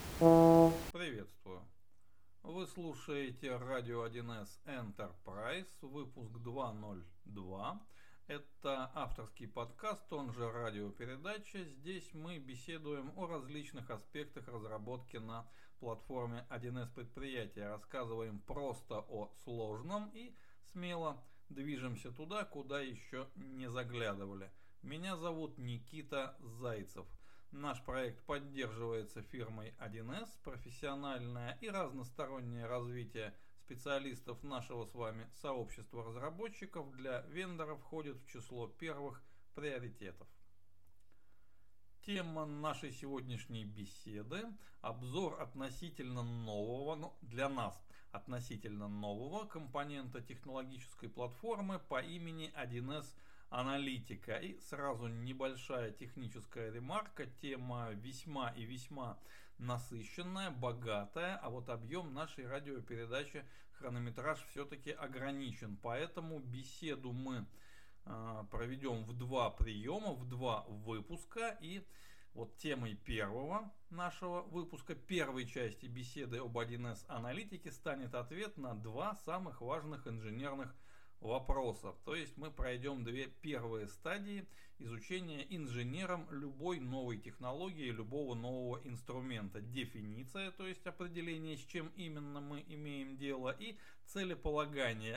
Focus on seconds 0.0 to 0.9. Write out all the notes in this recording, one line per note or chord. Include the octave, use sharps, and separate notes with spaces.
E3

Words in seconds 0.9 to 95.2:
Приветствую. Вы слушаете радио 1С Enterprise, выпуск 202. Это авторский подкаст, он же радиопередача. Здесь мы беседуем о различных аспектах разработки на платформе 1С предприятия. Рассказываем просто о сложном и смело движемся туда, куда еще не заглядывали. Меня зовут Никита Зайцев. Наш проект поддерживается фирмой 1С, профессиональное и разностороннее развитие специалистов нашего с вами сообщества разработчиков для вендоров входит в число первых приоритетов. Тема нашей сегодняшней беседы– обзор относительно нового, ну, для нас относительно нового компонента технологической платформы по имени 1С аналитика. И сразу небольшая техническая ремарка. Тема весьма и весьма насыщенная, богатая, а вот объем нашей радиопередачи, хронометраж все-таки ограничен. Поэтому беседу мы э, проведем в два приема, в два выпуска. И вот темой первого нашего выпуска, первой части беседы об 1С аналитике станет ответ на два самых важных инженерных вопросов. То есть мы пройдем две первые стадии изучения инженером любой новой технологии, любого нового инструмента. Дефиниция, то есть определение, с чем именно мы имеем дело, и целеполагание.